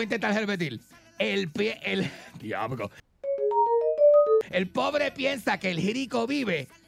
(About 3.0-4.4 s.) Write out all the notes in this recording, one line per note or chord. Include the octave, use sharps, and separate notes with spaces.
C#5
G#4
A#5
A#4
D#5
D5
D#6
A4